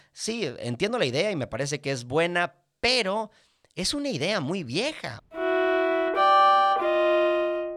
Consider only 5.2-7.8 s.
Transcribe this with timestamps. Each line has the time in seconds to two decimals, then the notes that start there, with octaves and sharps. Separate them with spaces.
5.34 E4 F#4
6.15 D5 G5
6.79 F4 D#5